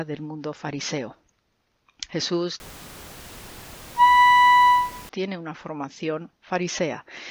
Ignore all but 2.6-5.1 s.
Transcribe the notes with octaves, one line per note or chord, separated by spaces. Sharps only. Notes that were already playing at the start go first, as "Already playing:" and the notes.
B5